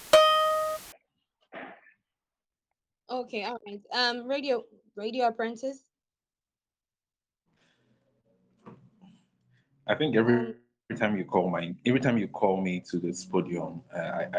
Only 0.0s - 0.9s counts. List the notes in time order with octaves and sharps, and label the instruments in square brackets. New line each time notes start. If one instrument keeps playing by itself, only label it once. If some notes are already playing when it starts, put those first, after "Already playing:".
[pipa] D#5